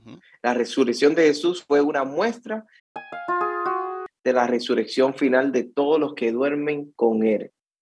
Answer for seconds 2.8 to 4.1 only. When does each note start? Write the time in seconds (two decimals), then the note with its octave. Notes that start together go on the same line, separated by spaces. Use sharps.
2.96 G#5
3.12 F5
3.28 F4
3.41 G#4
3.65 F#4